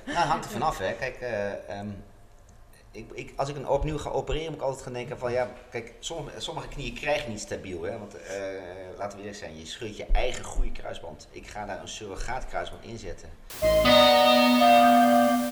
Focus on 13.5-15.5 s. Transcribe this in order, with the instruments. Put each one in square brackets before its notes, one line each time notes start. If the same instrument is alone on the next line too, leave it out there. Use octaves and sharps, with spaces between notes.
[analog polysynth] A1 C6 [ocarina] D#5
[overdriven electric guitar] B3 F#5 [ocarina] D5 [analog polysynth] D#5 A#5
[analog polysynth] D5 G6 [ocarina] F5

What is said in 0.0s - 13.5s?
nou, het hangt er vanaf, hè. Kijk, eh, ehm, ik, ik, als ik een opnieuw ga opereren, moet ik altijd gaan denken van, ja, kijk, sommige, sommige knieën krijg je niet stabiel, hè. Want, eh, laten we eerlijk zijn, je scheurt je eigen goede kruisband. Ik ga daar een surrogaat kruisband inzetten.